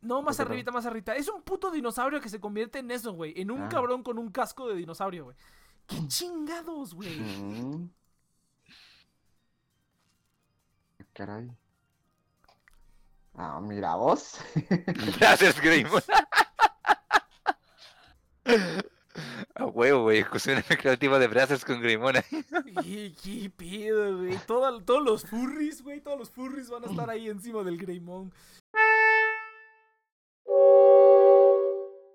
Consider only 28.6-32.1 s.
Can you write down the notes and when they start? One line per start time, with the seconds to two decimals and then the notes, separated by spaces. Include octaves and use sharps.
28.76 A4
30.49 G4 B4 C#5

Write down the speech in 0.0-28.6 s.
No, más arribita, más arribita. Es un puto dinosaurio que se convierte en eso, güey. En un Ah. cabrón con un casco de dinosaurio, güey. ¡Qué chingados, güey! Mm. Caray. Ah, mira vos. Gracias, Greymon. A huevo, güey. Mezcla creativa de brazos con Greymon. ¿Qué, qué pedo, güey? Todo- todos los furries, güey, todos los furries van a estar ahí encima del Greymon.